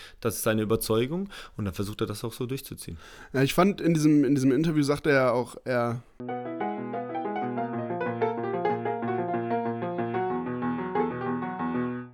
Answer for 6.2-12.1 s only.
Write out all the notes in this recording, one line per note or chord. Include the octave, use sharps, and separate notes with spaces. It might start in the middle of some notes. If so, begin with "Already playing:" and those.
Already playing: B2
B3 F#5
E4
G#3 F#5
B2
B3 F5
E4
G5
G#3
F#5
B2
A#3 F5
A#2
D#5
F3
B4
A#2
A#3 A4
A#2
G4
F3
G#4
A#2
A#3 G#4
A#2
F#4
F3
F4
A#2
A#3
A#2
F3
A#2
F#3 F#4
E2
B2
E2
F#3
E2 G#4 A4
B2
G4
E2
F#3 F#4
E2
B2